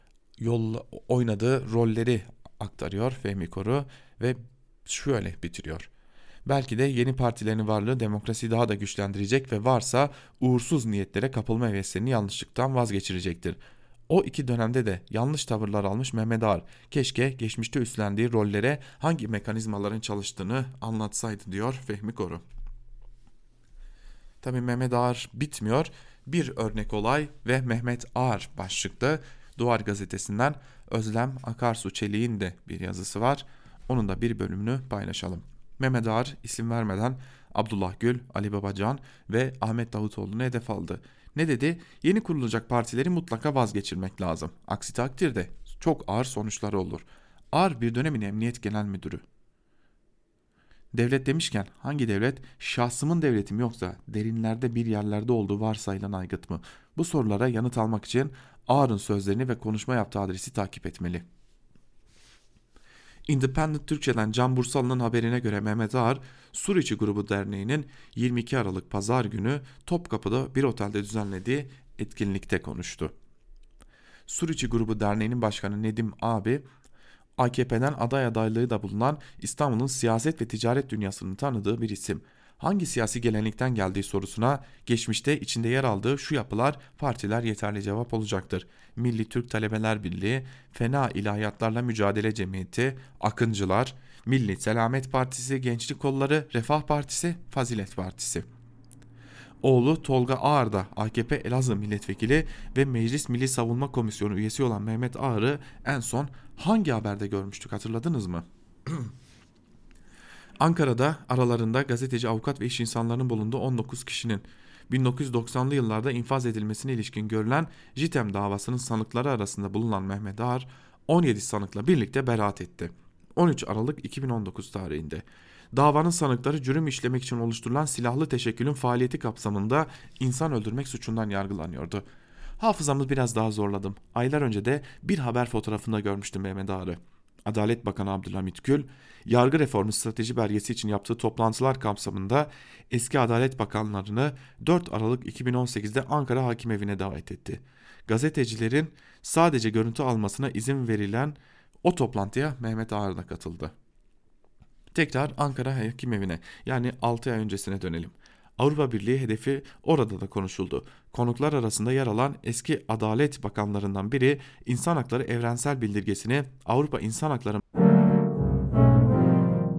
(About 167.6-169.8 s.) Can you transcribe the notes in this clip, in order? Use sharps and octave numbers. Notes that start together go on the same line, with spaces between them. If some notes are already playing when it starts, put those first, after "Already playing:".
D3 F#3 G3 A3 A#3
C2 F#2 C#3
B1 G#2 B2 G#3 A3 C#4
B2 D#3 F3 G3 C4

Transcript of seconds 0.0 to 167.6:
yol oynadığı rolleri aktarıyor Fehmi Koru ve şöyle bitiriyor. Belki de yeni partilerin varlığı demokrasiyi daha da güçlendirecek ve varsa uğursuz niyetlere kapılma heveslerini yanlışlıktan vazgeçirecektir. O iki dönemde de yanlış tavırlar almış Mehmet Ağar keşke geçmişte üstlendiği rollere hangi mekanizmaların çalıştığını anlatsaydı diyor Fehmi Koru. Tabi Mehmet Ağar bitmiyor. Bir örnek olay ve Mehmet Ağar başlıklı Duvar gazetesinden Özlem Akarsu Çelik'in de bir yazısı var. Onun da bir bölümünü paylaşalım. Mehmet Ağar isim vermeden Abdullah Gül, Ali Babacan ve Ahmet Davutoğlu'nu hedef aldı. Ne dedi? Yeni kurulacak partileri mutlaka vazgeçirmek lazım. Aksi takdirde çok ağır sonuçları olur. Ağır bir dönemin emniyet genel müdürü. Devlet demişken hangi devlet? Şahsımın devletim yoksa derinlerde bir yerlerde olduğu varsayılan aygıt mı? Bu sorulara yanıt almak için Ağar'ın sözlerini ve konuşma yaptığı adresi takip etmeli. Independent Türkçe'den Can Bursalı'nın haberine göre Mehmet Ağar, Suriçi Grubu Derneği'nin 22 Aralık Pazar günü Topkapı'da bir otelde düzenlediği etkinlikte konuştu. Suriçi Grubu Derneği'nin başkanı Nedim abi, AKP'den aday adaylığı da bulunan İstanbul'un siyaset ve ticaret dünyasının tanıdığı bir isim hangi siyasi gelenekten geldiği sorusuna geçmişte içinde yer aldığı şu yapılar partiler yeterli cevap olacaktır. Milli Türk Talebeler Birliği, Fena İlahiyatlarla Mücadele Cemiyeti, Akıncılar, Milli Selamet Partisi, Gençlik Kolları, Refah Partisi, Fazilet Partisi. Oğlu Tolga Ağar da AKP Elazığ milletvekili ve Meclis Milli Savunma Komisyonu üyesi olan Mehmet Ağar'ı en son hangi haberde görmüştük hatırladınız mı? Ankara'da aralarında gazeteci, avukat ve iş insanlarının bulunduğu 19 kişinin 1990'lı yıllarda infaz edilmesine ilişkin görülen JITEM davasının sanıkları arasında bulunan Mehmet Ağar 17 sanıkla birlikte beraat etti. 13 Aralık 2019 tarihinde. Davanın sanıkları cürüm işlemek için oluşturulan silahlı teşekkülün faaliyeti kapsamında insan öldürmek suçundan yargılanıyordu. Hafızamı biraz daha zorladım. Aylar önce de bir haber fotoğrafında görmüştüm Mehmet Ağar'ı. Adalet Bakanı Abdülhamit Gül, yargı reformu strateji belgesi için yaptığı toplantılar kapsamında eski Adalet Bakanlarını 4 Aralık 2018'de Ankara Hakim Evi'ne davet etti. Gazetecilerin sadece görüntü almasına izin verilen o toplantıya Mehmet Ağar da katıldı. Tekrar Ankara Hakim Evi'ne yani 6 ay öncesine dönelim. Avrupa Birliği hedefi orada da konuşuldu. Konuklar arasında yer alan eski Adalet Bakanlarından biri İnsan Hakları Evrensel Bildirgesini, Avrupa İnsan Hakları